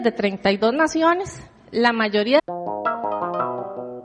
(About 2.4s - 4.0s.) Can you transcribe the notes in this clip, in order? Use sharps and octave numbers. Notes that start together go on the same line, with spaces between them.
F3
G#2
A#3 E5
G#2
D#5
F3
D#5
B2 E5
G3
B2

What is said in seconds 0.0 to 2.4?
de 32 naciones. La mayoría